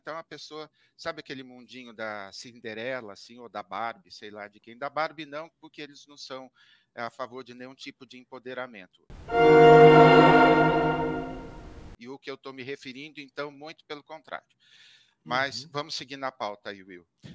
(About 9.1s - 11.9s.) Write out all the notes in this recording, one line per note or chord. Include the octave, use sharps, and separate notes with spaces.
D#3 E3 C4 F#4 A#4 F5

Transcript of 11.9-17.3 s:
E o que eu estou me referindo, então, muito pelo contrário. Mas uhum. vamos seguir na pauta aí, Will.